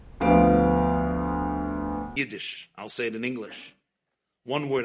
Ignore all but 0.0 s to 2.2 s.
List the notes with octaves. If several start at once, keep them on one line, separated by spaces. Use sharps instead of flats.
D2 F3 B3 F5 D7